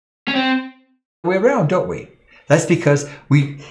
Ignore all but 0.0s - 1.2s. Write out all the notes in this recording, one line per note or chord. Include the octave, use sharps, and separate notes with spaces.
C#4
C4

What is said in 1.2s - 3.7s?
way around, don't we? That's because we